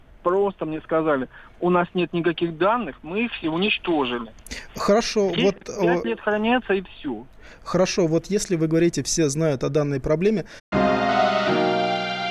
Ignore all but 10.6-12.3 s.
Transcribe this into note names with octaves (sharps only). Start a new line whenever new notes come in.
C2 B2 G#3 C4 D#5 F5
E5 F#5
B2 F#3 A#3 D#4 F5 G5
F5 G5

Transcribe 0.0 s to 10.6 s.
просто мне сказали, у нас нет никаких данных, мы их все уничтожили. Хорошо, Кейс вот... пять э, лет хранятся и все. Хорошо, вот если вы говорите, все знают о данной проблеме,